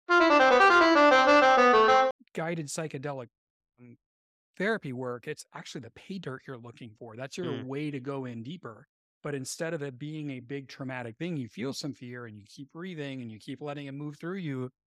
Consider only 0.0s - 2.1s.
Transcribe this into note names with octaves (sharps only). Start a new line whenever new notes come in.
F4
E4
D4
C4
B3
G4
F4
E4
D4
C4
D4
C4
B3
A3
C4